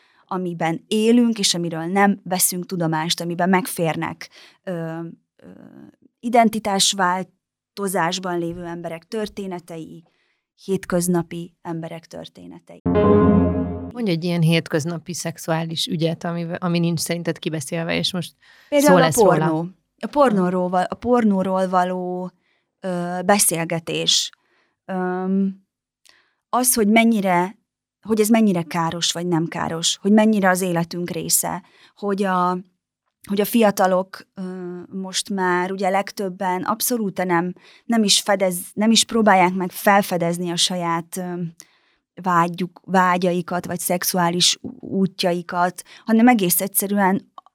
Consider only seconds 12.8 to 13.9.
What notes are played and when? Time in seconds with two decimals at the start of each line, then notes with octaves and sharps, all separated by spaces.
12.86 F2
12.95 G#3
13.04 G2
13.12 G#3
13.21 F2